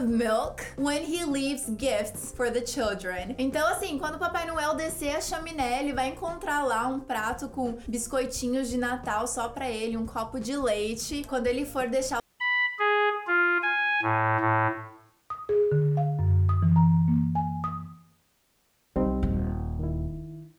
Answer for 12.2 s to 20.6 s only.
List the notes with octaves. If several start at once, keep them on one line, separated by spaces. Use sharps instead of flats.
B5
G#4
F4
G#5
A2
A2
D#6
G#4
D3
F5
F#2
D#6
E3
A#5
A#3
G#5
D#6
B1 G3 C4 D#4
D#1
D#3 E4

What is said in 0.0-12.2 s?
milk when he leaves gifts for the children. Então, assim, quando o Papai Noel descer a chaminé, ele vai encontrar lá um prato com biscoitinhos de Natal só para ele, um copo de leite, quando ele for deixar